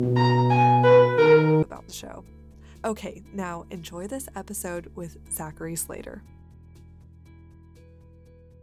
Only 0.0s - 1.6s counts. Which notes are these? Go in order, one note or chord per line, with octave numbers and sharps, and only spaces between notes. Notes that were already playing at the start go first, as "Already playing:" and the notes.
Already playing: B2
A#5
G#5
B4
D#3 A#4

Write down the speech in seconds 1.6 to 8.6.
about the show. Okay, now enjoy this episode with Zachary Slater.